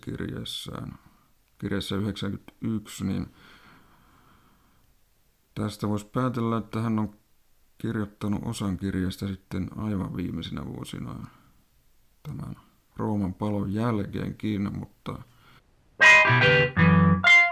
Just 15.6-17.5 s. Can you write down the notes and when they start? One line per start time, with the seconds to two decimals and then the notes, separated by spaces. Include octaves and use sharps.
16.01 C5 D#5 G#5 B5 C6
16.25 B2 E4 G4
16.41 D#2 C#3 G4 B4 G5
16.77 F#2 E3
17.24 F5 C6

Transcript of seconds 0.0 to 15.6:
kirjeessään, kirjeessä 91, niin tästä voisi päätellä, että hän on kirjoittanut osan kirjasta sitten aivan viimeisinä vuosina tämän Rooman palon jälkeenkin, mutta